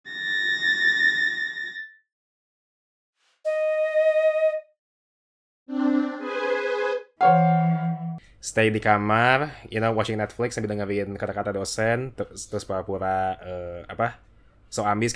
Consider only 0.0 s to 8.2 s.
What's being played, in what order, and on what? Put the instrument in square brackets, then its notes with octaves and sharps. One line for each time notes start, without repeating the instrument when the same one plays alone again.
[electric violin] A6 A#6
[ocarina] D#5
[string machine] C4 D4
G#4 B4 C5 G#5
[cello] E3 [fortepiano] C5 C#5 F5 [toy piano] F#5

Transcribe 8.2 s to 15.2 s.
stay di kamar, you know, watching Netflix sambil dengerin kata-kata dosen, terus terus pura-pura eh, apa? So ambis